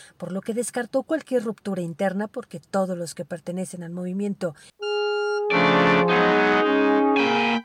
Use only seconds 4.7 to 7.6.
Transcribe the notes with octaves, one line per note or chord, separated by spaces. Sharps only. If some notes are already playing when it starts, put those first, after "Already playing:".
G#4 F6
C#3 F3 A3 D4 D5
F#3 G#3 B3 D#4
G#3 C#4
A#3 G5 G#5 B5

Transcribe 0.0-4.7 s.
por lo que descartó cualquier ruptura interna porque todos los que pertenecen al movimiento